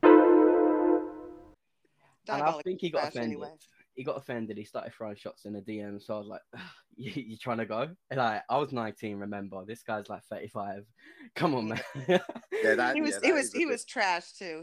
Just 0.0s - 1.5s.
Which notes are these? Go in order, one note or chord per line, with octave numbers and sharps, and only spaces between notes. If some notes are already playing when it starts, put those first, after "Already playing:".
D#4 F4 A4 B4 C5